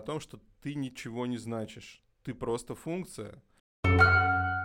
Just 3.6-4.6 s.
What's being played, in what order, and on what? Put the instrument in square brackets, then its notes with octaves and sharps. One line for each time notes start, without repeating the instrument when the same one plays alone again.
[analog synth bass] F#2 [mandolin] A4
[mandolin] F#5 F6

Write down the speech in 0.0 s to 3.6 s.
том, что ты ничего не значишь, ты просто функция,